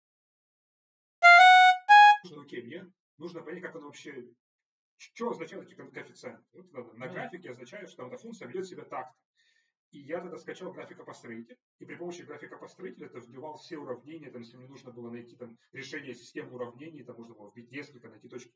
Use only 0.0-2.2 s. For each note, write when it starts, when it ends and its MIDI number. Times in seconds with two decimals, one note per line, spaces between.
1.24 1.38 77
1.39 1.70 78
1.90 2.10 80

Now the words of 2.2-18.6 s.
что окей, мне нужно понять, как оно вообще... Что означают эти ко- коэффициенты? На графике означает, что эта функция ведет себя так-то. И я тогда скачал графикопостроитель, и при помощи графикопостроителя это вбивал все уравнения, там, если мне нужно было найти там, решение системы уравнений, там можно было вбить несколько, найти точки